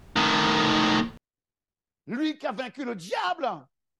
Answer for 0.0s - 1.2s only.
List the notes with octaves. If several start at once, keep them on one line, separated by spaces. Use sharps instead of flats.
A2 D#3